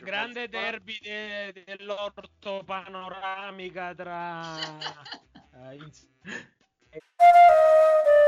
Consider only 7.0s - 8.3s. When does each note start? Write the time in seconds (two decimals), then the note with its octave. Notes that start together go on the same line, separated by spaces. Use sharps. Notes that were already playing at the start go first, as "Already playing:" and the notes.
7.20 F5
7.33 F5
7.48 D#5
8.05 D5